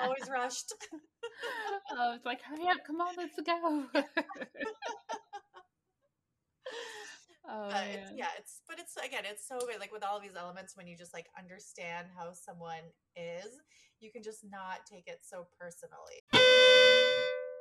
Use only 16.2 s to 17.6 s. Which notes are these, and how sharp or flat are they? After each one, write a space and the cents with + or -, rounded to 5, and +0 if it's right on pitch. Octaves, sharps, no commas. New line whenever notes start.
B4 +45 D5 +0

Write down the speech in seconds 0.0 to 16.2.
Always rushed. oh, it's like hurry up, come on, let's go. Oh, but it's, yeah, it's but it's again, it's so good. Like with all these elements, when you just like understand how someone is, you can just not take it so personally.